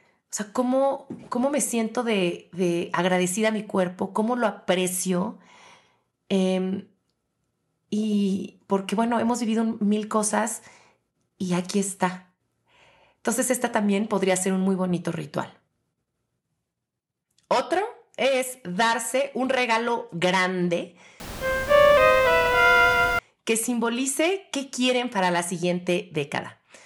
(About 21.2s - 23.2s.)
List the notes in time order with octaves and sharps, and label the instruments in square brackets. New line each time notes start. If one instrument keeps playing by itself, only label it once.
[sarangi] C5
[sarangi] C#5 [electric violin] D5
[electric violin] C5 [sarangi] D#5
[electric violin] B4 [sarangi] E5
[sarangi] F5